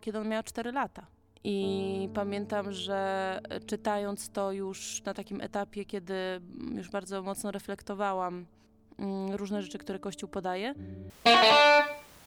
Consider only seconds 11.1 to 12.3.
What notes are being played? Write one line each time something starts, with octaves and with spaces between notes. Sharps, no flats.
A#3
F#4
A3
D4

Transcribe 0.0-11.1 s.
kiedy ona miała 4 lata. I pamiętam, że czytając to już na takim etapie, kiedy już bardzo mocno reflektowałam mm, różne rzeczy, które Kościół podaje,